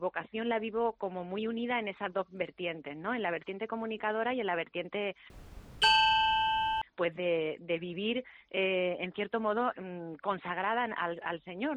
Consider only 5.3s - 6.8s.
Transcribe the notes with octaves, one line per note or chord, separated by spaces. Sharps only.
A5 G6 E7 F#7 G7